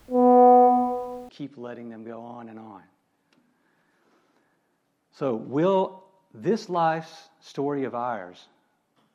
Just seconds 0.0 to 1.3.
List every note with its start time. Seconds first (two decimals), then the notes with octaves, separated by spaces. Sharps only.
0.11 B3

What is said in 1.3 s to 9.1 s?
keep letting them go on and on. So, will this life's story of ours